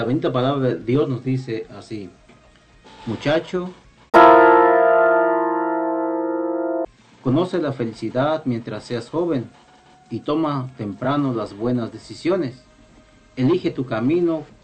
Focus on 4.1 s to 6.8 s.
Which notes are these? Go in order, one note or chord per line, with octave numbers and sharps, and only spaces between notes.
F3 E4 F4 A#4